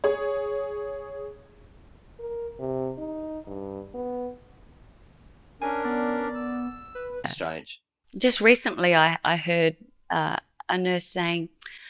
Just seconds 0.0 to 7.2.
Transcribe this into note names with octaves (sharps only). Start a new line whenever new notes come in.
G#4 C#5
A#4
C3
D#4
G2
B3
C#4 D4 A#4 G#5
B3 D5
E6
B4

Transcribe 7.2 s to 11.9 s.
strange. Just recently, I, I heard uh, a nurse saying,